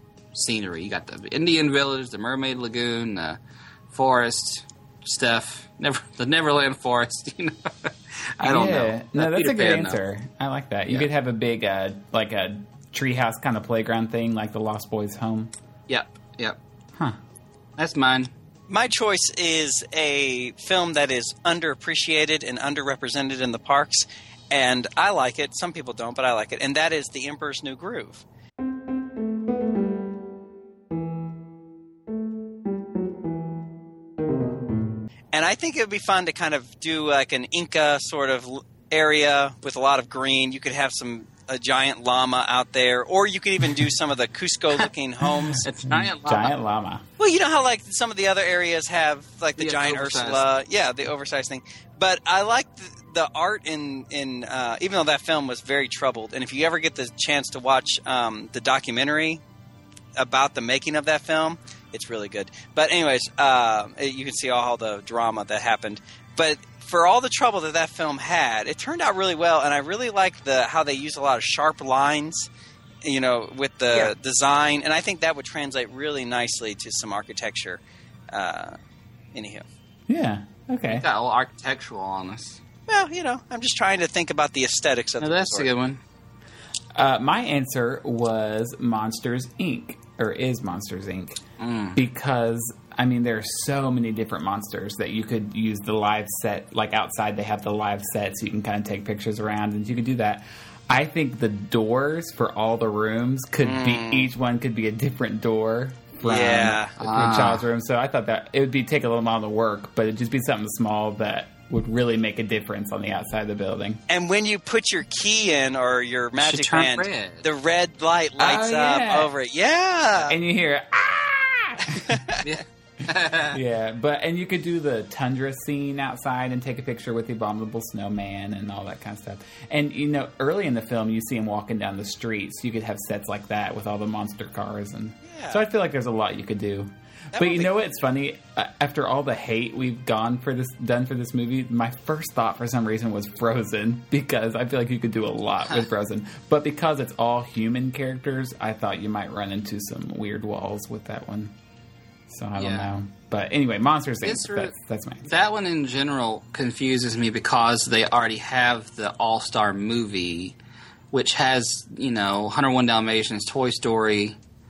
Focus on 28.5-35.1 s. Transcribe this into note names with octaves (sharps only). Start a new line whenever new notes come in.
C4
C4
A3
B3
A3
G3
E3
A3
G3
F#3
E3
D#3
C3
B2
A2